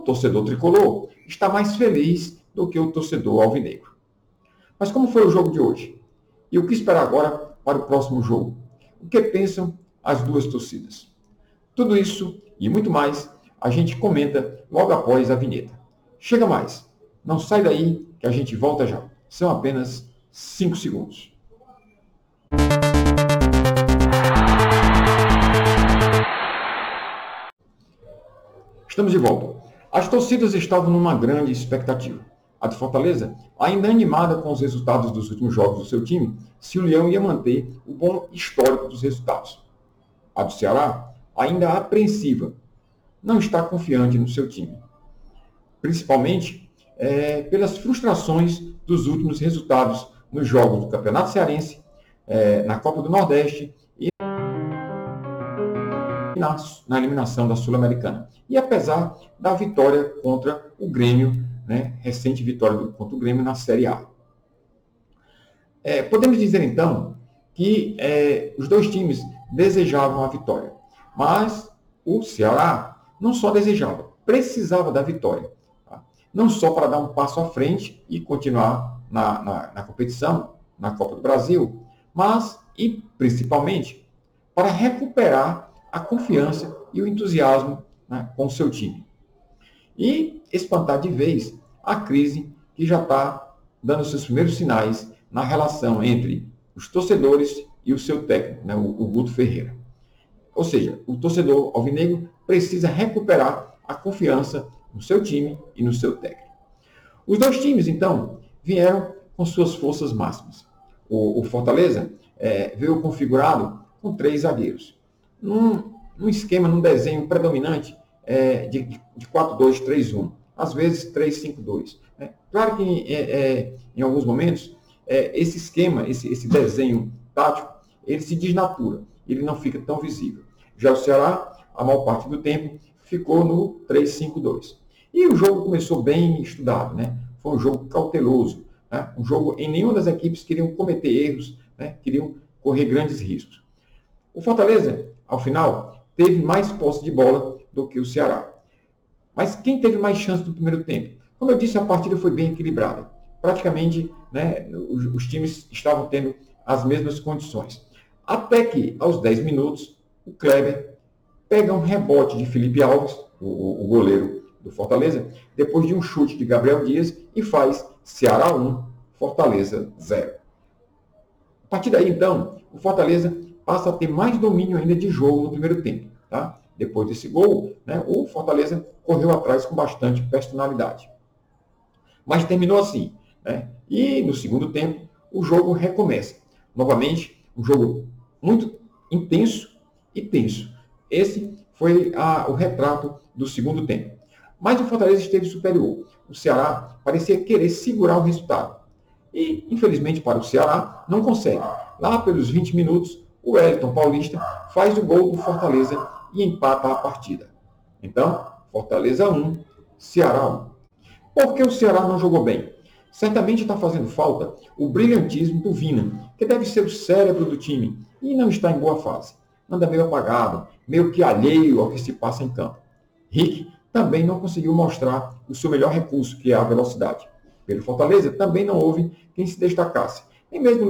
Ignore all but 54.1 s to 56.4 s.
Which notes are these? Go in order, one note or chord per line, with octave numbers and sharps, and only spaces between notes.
G3
C3
D#3
C4
G3
C3
C#4
B2
G#3
B2
C#4
B2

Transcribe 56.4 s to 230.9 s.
na, na eliminação da Sul-Americana. E apesar da vitória contra o Grêmio, né, recente vitória contra o Grêmio na Série A. É, podemos dizer então que é, os dois times desejavam a vitória, mas o Ceará não só desejava, precisava da vitória. Tá? Não só para dar um passo à frente e continuar na, na, na competição, na Copa do Brasil, mas e principalmente para recuperar a confiança e o entusiasmo né, com o seu time. E espantar de vez a crise que já está dando seus primeiros sinais na relação entre os torcedores e o seu técnico, né, o, o Guto Ferreira. Ou seja, o torcedor alvinegro precisa recuperar a confiança no seu time e no seu técnico. Os dois times, então, vieram com suas forças máximas. O, o Fortaleza é, veio configurado com três zagueiros. Num, num esquema, num desenho predominante é, de, de 4-2-3-1, às vezes 3-5-2. Né? Claro que é, é, em alguns momentos, é, esse esquema, esse, esse desenho tático, ele se desnatura, ele não fica tão visível. Já o Ceará, a maior parte do tempo, ficou no 3-5-2. E o jogo começou bem estudado, né? Foi um jogo cauteloso, né? um jogo em nenhuma das equipes queriam cometer erros, né? queriam correr grandes riscos. O Fortaleza, ao final, teve mais posse de bola do que o Ceará. Mas quem teve mais chance no primeiro tempo? Como eu disse, a partida foi bem equilibrada. Praticamente, né, os, os times estavam tendo as mesmas condições. Até que, aos 10 minutos, o Kleber pega um rebote de Felipe Alves, o, o goleiro do Fortaleza, depois de um chute de Gabriel Dias e faz Ceará 1, Fortaleza 0. A partir daí, então, o Fortaleza passa a ter mais domínio ainda de jogo no primeiro tempo. Tá? Depois desse gol, né, o Fortaleza correu atrás com bastante personalidade. Mas terminou assim. Né? E no segundo tempo, o jogo recomeça. Novamente, um jogo muito intenso e tenso. Esse foi a, o retrato do segundo tempo. Mas o Fortaleza esteve superior. O Ceará parecia querer segurar o resultado. E, infelizmente para o Ceará, não consegue. Lá pelos 20 minutos, o Wellington Paulista faz o gol do Fortaleza e empata a partida. Então, Fortaleza 1, Ceará 1. Por que o Ceará não jogou bem? Certamente está fazendo falta o brilhantismo do Vina, que deve ser o cérebro do time, e não está em boa fase. Anda meio apagado, meio que alheio ao que se passa em campo. Rick também não conseguiu mostrar o seu melhor recurso, que é a velocidade. Pelo Fortaleza, também não houve quem se destacasse. Nem mesmo